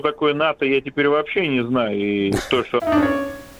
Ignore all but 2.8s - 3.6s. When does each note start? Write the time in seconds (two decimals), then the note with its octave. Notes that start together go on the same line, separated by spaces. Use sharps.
2.82 E4
2.87 D#4
2.92 D4
2.97 C#4
3.03 C#5